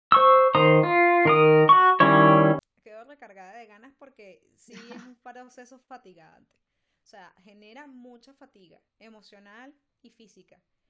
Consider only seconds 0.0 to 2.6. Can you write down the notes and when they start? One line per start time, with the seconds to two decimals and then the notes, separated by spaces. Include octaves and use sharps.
0.12 C5 C#6 E6
0.55 D#3 C5 A#5 D#6
0.83 F4
1.25 D#3 A#4 D#6
1.69 F#4 C#6
2.00 D#3 G3 C#4 E4 C#5